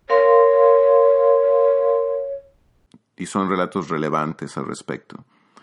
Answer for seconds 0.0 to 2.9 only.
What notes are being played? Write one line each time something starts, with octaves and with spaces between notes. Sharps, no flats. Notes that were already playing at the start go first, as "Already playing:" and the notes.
A#4 C#5 F5 C6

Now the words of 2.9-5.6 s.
y son relatos relevantes al respecto.